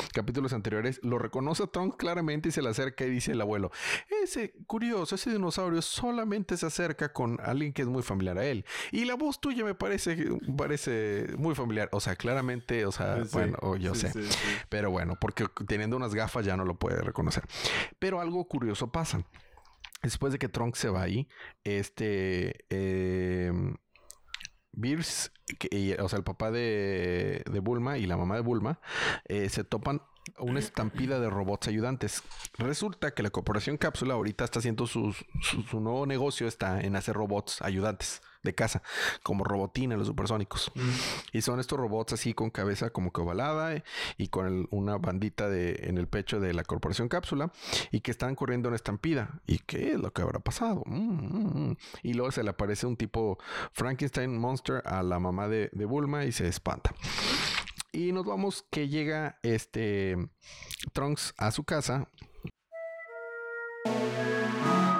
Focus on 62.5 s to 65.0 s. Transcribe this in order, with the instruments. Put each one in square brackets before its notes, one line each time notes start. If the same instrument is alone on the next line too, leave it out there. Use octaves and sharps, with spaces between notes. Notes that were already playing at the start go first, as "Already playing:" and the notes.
[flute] E5
A#4
[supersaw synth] B2 A3
[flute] G#6
[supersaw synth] C#3 F#3 E4 [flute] D#6